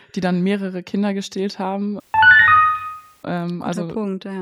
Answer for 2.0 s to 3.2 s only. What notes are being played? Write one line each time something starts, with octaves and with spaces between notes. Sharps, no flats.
A5
F#6
A6
A#6
D#6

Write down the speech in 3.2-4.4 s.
Ähm, also Punkt, ja.